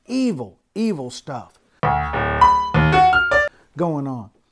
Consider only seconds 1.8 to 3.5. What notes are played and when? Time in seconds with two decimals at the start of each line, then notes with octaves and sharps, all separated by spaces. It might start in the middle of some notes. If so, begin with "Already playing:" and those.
1.83 D2
2.13 D1
2.41 B5
2.74 D#2
2.92 F#4
3.13 F6
3.31 D5